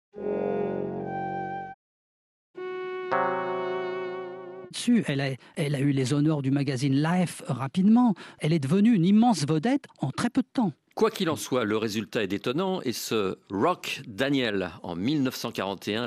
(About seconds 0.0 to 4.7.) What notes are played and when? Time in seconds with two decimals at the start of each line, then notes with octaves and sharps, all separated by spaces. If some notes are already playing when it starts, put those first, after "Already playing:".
0.17 F#1 G#3 A#3
1.03 G5
2.57 F#4
3.12 C3 F#3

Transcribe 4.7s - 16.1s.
dessus. Elle a, elle a eu les honneurs du magazine Life rapidement. Elle est devenue une immense vedette en très peu de temps. Quoi qu'il en soit, le résultat est détonnant et ce Rock Daniel en 1941